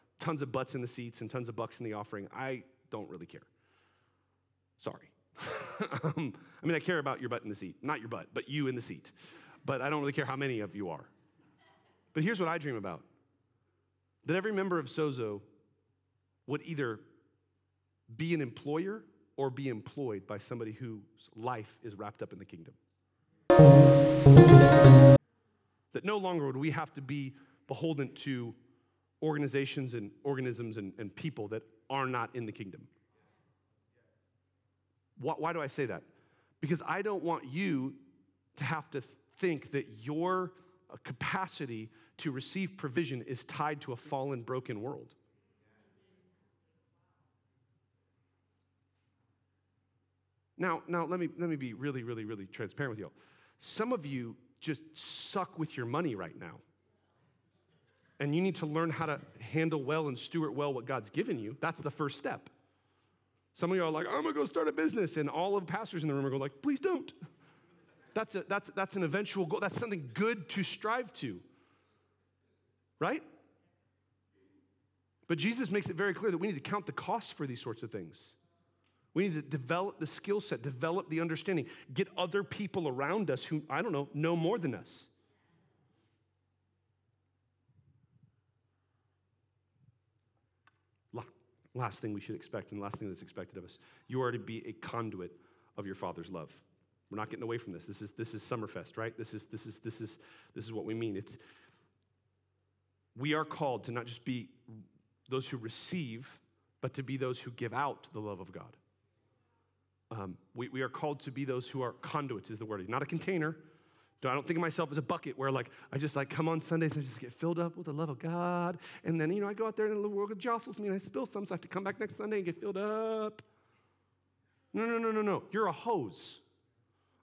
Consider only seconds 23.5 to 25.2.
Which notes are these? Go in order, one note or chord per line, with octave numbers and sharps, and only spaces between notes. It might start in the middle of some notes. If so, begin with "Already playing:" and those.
Already playing: D#4 F4 C#5
D#3
C#3
C#3
D#3 F4
C#3 F4
C#4
D#4
C3 C#4